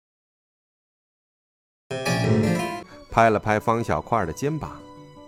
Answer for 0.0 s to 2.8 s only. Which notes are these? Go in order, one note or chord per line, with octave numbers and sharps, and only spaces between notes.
C3
A#1 C3 C#4 D5 G#5 D6
D2 G#2
F3 D4
E4 F4